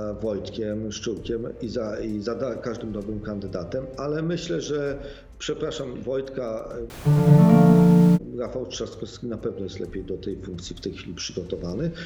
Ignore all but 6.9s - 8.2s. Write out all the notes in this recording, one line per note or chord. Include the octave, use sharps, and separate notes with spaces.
D3
F3
D3
A3
A#3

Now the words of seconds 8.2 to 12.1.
e, Rafał Trzaskowski na pewno jest lepiej do tej funkcji w tej chwili przygotowany.